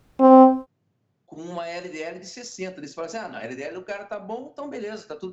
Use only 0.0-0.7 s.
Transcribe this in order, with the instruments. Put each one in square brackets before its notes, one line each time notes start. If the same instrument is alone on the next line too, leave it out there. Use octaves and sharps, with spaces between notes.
[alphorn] C4